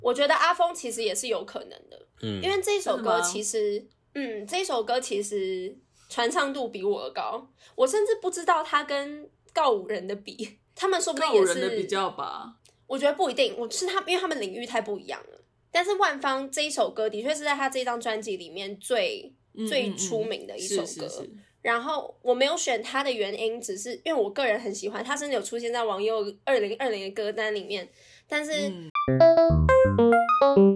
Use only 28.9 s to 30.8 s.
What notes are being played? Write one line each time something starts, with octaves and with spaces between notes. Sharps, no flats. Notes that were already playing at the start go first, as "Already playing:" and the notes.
D6
C3
E4
E4
D#2
C5
G2
A#3
F5
D#6
C#4
G3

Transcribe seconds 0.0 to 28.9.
我觉得阿峰其实也是有可能的，嗯，因为这首歌其实，嗯，这首歌其实传唱度比我高，我甚至不知道他跟告五人的比，他们说不定也是告人的比较吧。我觉得不一定，我是他，因为他们领域太不一样了。但是万芳这一首歌的确是在他这张专辑里面最、嗯、最出名的一首歌。是是是然后我没有选他的原因，只是因为我个人很喜欢他，甚至有出现在网友二零二零的歌单里面。但是